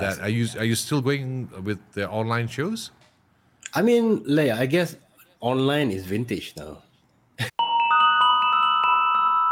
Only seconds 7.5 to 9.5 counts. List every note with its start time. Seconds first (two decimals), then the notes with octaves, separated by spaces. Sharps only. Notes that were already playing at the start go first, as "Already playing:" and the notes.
7.59 A#5 F#7
7.80 E7
7.91 D#6 F#6
8.00 F#7
8.21 B5 F#7
8.42 E7
8.53 E6
8.63 F#7
8.84 B5 E7
9.15 E6